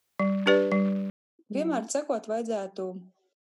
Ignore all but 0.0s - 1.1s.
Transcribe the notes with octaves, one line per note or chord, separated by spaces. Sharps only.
G3
D4 G4 B4 D5
G3